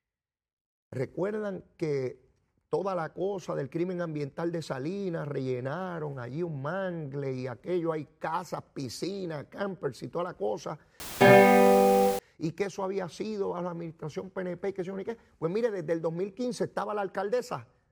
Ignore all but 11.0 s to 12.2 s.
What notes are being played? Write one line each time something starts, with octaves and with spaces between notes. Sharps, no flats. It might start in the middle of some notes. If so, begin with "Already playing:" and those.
G3 B3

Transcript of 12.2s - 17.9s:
y que eso había sido a la administración PNP, que se qué. Pues mire, desde el 2015 estaba la alcaldesa